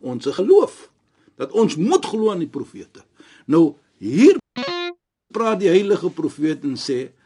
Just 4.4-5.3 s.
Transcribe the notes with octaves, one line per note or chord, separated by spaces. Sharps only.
B3
C#5
F4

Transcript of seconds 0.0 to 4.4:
ons geloof dat ons moet glo aan die profete. Nou hier